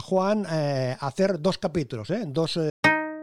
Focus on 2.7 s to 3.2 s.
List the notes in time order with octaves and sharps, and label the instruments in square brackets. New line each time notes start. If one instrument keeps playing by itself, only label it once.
[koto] D#4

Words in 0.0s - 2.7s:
Juan eh, hacer dos capítulos, dos